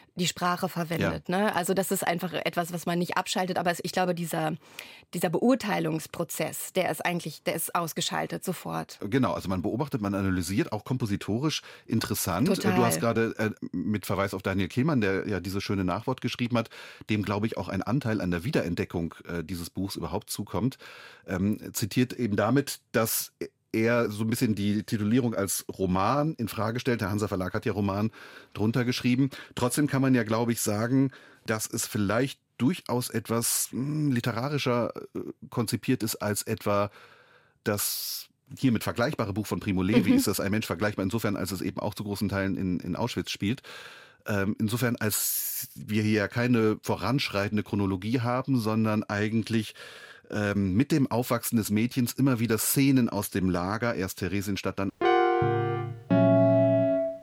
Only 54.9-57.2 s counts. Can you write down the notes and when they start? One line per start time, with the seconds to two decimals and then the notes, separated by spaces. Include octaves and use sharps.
55.01 F4 G4 A#4 F#5
55.42 A2 C#3
56.10 A#2 F3 F#3 C#4 E5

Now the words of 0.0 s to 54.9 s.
die Sprache verwendet. Ja. Ne? Also das ist einfach etwas, was man nicht abschaltet. Aber ich glaube, dieser, dieser Beurteilungsprozess, der ist eigentlich, der ist ausgeschaltet sofort. Genau, also man beobachtet, man analysiert, auch kompositorisch interessant. Total du hast gerade äh, mit Verweis auf Daniel Kehlmann, der ja dieses schöne Nachwort geschrieben hat, dem glaube ich auch ein Anteil an der Wiederentdeckung äh, dieses Buchs überhaupt zukommt, ähm, zitiert eben damit, dass er so ein bisschen die Titulierung als Roman in Frage stellt. Der Hansa Verlag hat ja Roman drunter geschrieben. Trotzdem kann man ja, glaube ich, sagen, dass es vielleicht durchaus etwas hm, literarischer äh, konzipiert ist als etwa das hiermit vergleichbare Buch von Primo Levi mhm. ist das ein Mensch vergleichbar insofern, als es eben auch zu großen Teilen in, in Auschwitz spielt. Ähm, insofern, als wir hier keine voranschreitende Chronologie haben, sondern eigentlich ähm, mit dem Aufwachsen des Mädchens immer wieder Szenen aus dem Lager, erst Theresienstadt, dann